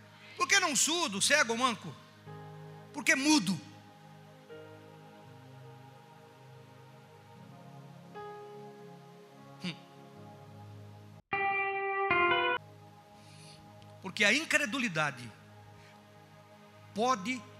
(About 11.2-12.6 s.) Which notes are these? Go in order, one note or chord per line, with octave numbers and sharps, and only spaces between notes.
G4
F4
B4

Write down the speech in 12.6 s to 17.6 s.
Porque a incredulidade pode